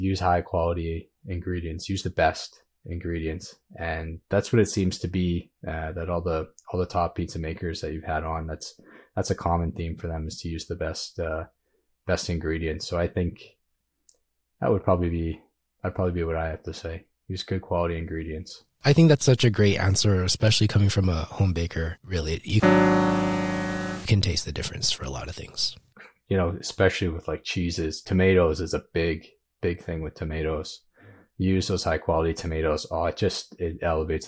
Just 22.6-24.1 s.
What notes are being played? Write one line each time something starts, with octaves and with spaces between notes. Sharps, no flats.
G#1 F#3 D4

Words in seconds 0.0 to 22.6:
use high quality ingredients, use the best ingredients, and that's what it seems to be. Uh, that all the all the top pizza makers that you've had on, that's that's a common theme for them is to use the best uh, best ingredients. So I think that would probably be that'd probably be what I have to say. Use good quality ingredients. I think that's such a great answer, especially coming from a home baker. Really, you